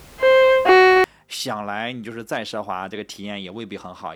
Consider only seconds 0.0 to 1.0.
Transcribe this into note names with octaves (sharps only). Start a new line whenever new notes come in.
C5
F#4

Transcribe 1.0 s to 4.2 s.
想来你就是再奢华，这个体验也未必很好。